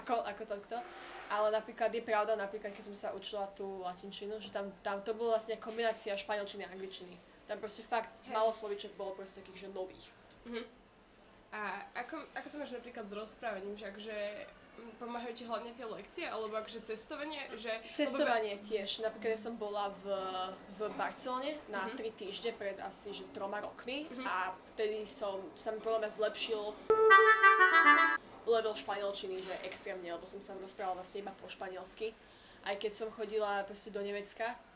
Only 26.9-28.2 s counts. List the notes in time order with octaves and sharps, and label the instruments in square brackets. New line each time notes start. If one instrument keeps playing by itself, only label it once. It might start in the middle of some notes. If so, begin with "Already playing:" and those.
Already playing: [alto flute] A4
[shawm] G4
A4
G4
F#4
E4
D4
E4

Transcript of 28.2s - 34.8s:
level španielčiny, že extrémne, lebo som sa rozprávala vlastne iba po španielsky. Aj keď som chodila proste do Nemecka